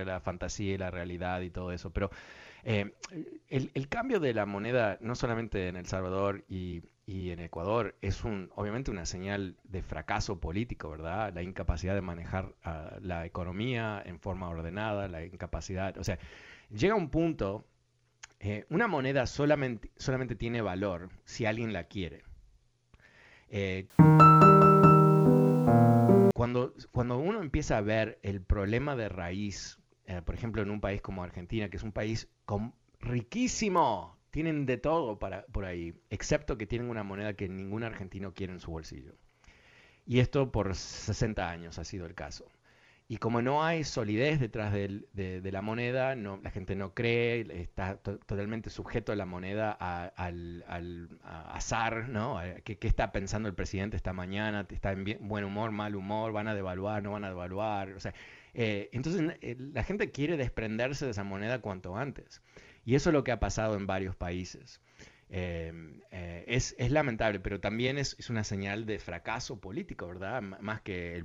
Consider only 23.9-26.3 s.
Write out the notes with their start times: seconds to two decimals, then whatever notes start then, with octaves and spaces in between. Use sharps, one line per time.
23.99 D#3
24.20 E6
24.41 G3 E6
24.62 E6
24.83 D#3 E6
25.26 B3
25.67 A#2
26.09 G3